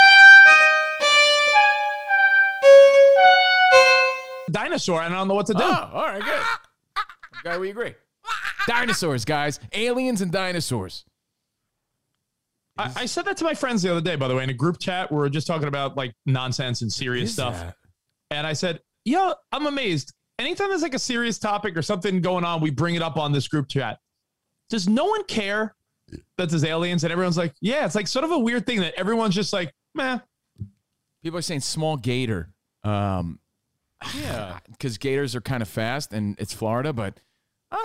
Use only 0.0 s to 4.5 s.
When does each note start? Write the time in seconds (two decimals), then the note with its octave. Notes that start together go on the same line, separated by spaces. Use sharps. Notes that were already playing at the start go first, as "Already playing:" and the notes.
Already playing: G5
0.46 D#5
1.01 D5
1.54 G#5
2.09 G5
2.63 C#5
3.17 F#5
3.71 C5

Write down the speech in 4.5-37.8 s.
dinosaur, and I don't know what to do. Oh, all right, good. Okay, we agree. Dinosaurs, guys. Aliens and dinosaurs. I, I said that to my friends the other day, by the way, in a group chat. We were just talking about like nonsense and serious stuff, that? and I said, yo, I'm amazed. Anytime there's like a serious topic or something going on, we bring it up on this group chat. Does no one care that there's aliens?" And everyone's like, "Yeah." It's like sort of a weird thing that everyone's just like, "Meh." People are saying small gator. Um, Yeah. because gators are kind of fast and it's Florida, but I